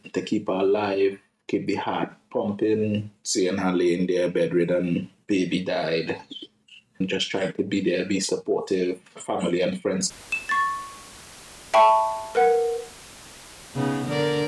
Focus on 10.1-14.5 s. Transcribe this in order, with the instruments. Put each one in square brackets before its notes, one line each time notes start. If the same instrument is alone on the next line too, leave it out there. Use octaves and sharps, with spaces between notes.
[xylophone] E7
C#6 A6
E5 G5 A5 B5 C#6
A#4 B4 F#5
[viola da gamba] C#3 B3 D#4
D3 A#4 D5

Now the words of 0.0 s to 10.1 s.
to keep her alive, keep the heart pumping, seeing her laying there bedridden, baby died. And just trying to be there, be supportive, family and friends